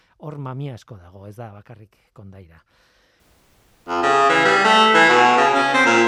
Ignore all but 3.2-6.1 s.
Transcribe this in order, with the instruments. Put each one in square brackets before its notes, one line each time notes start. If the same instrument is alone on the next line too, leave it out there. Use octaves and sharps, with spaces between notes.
[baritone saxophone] F2
C#3
E3
G3
A3
E3
B2
C#3
C#4
C4
A#2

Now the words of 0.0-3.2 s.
hor mamia asko dago, ez da bakarrik kondaira.